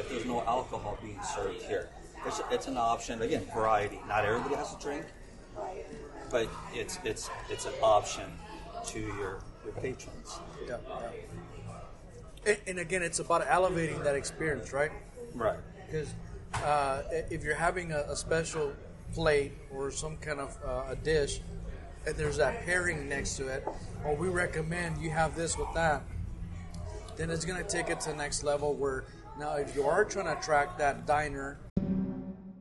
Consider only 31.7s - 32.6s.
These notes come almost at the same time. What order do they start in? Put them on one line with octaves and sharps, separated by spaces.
F#3 D4 C4 G3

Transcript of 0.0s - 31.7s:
if there's no alcohol being served here. It's, it's an option. Again, variety. Not everybody has to drink, but it's it's it's an option to your your patrons. Yeah, yeah. And, and again, it's about elevating that experience, right? Right. Because uh, if you're having a, a special plate or some kind of uh, a dish, and there's that pairing next to it, or we recommend you have this with that, then it's going to take it to the next level. Where now, if you are trying to attract that diner